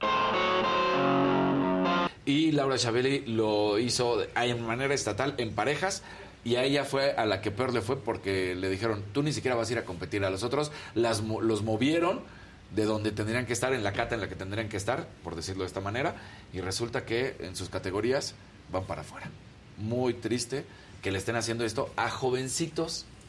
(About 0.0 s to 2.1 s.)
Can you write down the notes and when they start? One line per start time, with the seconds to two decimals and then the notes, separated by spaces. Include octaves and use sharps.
0.03 A2 C5
0.33 F#3 C#5
0.64 F#3 C5
0.94 C#3
1.24 F#2
1.55 F#2
1.85 F3 C5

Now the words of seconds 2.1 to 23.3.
y Laura Chabeli lo hizo de- en manera estatal en parejas, y a ella fue a la que peor le fue porque le dijeron, tú ni siquiera vas a ir a competir, a los otros las, mo- los movieron de donde tendrían que estar, en la cata en la que tendrían que estar, por decirlo de esta manera, y resulta que en sus categorías van para afuera. Muy triste que le estén haciendo esto a jovencitos